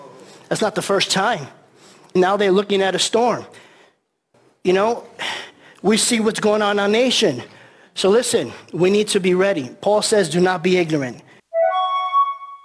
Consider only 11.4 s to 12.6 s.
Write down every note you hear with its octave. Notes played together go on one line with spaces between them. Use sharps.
E5
F#5
C#6